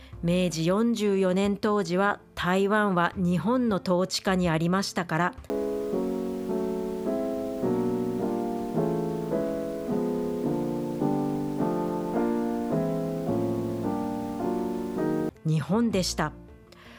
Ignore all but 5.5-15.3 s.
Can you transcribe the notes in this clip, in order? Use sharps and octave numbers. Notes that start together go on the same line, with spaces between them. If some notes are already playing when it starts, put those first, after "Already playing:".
Already playing: G#3 C#4 E4 G#4 B4
F#3 A#3 C#4
F#3 A3 C#4
G#3 C4 E4
B2 F#3 A#3 D4
G3 A#3 D4 F4
E3 A3 C#4 F4 G#4
G#3 C#4 E4 G#4 B4
F3 G#3 B3
D3 F3 A#3 D4
D3 G3 B3 D4 G4
F3 A3 D4 G4
A#3 D4 F4
E3 G#3 C4 E4
A2 F3 A#3 C#4 F4
G3 A#3 D4 G4
F#3 A#3 D4 F4
D#3 F#3 A#3 D#4 G#4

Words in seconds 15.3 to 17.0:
日本でした。